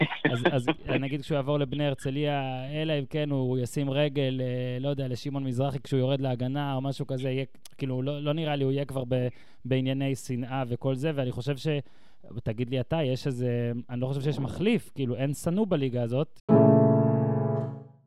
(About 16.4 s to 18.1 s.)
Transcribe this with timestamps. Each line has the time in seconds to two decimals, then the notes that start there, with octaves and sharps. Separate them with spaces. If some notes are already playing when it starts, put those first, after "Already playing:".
16.49 A#2 C#3 E3 A3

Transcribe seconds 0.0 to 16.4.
אז, אז נגיד כשהוא יעבור לבני הרצליה, אלא אם כן הוא ישים רגל, אה, לא יודע, לשמעון מזרחי כשהוא יורד להגנה או משהו כזה, יהיה, כאילו, לא, לא נראה לי, הוא יהיה כבר ב, בענייני שנאה וכל זה, ואני חושב ש... תגיד לי אתה, יש איזה, אני לא חושב שיש מחליף, כאילו אין שנוא בליגה הזאת,